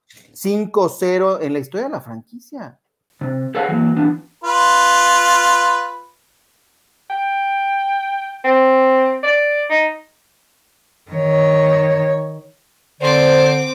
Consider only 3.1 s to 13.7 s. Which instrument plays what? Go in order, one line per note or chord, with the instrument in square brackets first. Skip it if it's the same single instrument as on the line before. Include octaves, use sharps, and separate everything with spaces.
[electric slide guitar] C3
G#4 A4 B4 C#5 F5 F#5
E3 F#3 A#3
E3 B3 D4
[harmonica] F4 B4
[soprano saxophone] G5
C4
D5
D#4
[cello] D#3 C#5
[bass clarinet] D3 [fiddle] C4 D6 [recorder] C5 [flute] D5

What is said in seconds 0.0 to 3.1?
5-0 en la historia de la franquicia.